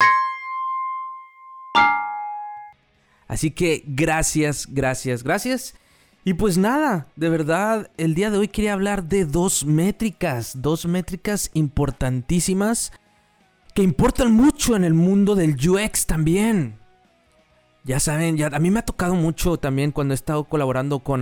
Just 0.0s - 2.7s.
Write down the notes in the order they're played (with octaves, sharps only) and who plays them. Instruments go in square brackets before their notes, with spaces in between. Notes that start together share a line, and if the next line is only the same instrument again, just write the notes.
[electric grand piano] C6 [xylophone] G#6 A#6 C#7
[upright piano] G#5 C7 [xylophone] A#5 D6 F6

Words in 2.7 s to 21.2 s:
Así que gracias, gracias, gracias. Y pues nada, de verdad, el día de hoy quería hablar de dos métricas, dos métricas importantísimas que importan mucho en el mundo del UX también. Ya saben, ya a mí me ha tocado mucho también cuando he estado colaborando con